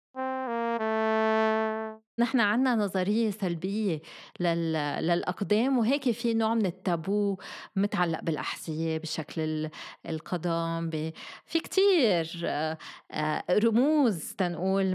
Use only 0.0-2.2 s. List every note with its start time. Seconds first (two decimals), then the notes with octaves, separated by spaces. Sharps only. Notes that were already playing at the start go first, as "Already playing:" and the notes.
0.16 C4
0.47 A#3
0.79 A3